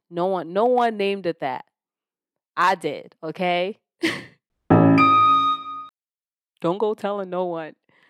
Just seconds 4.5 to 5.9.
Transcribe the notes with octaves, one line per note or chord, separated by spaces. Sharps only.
A1 C#4
D#6 D7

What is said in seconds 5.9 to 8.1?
Don't go telling no one.